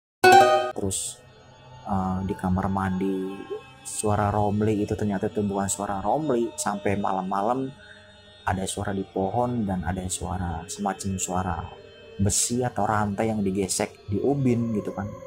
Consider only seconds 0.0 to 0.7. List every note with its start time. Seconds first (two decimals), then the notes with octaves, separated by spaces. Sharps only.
0.24 F#4
0.32 G5
0.40 D#5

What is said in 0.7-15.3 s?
Terus uh, di kamar mandi suara Romli itu ternyata itu bukan suara Romli. Sampai malam-malam ada suara di pohon dan ada suara semacam suara besi atau rantai yang digesek di ubin gitu kan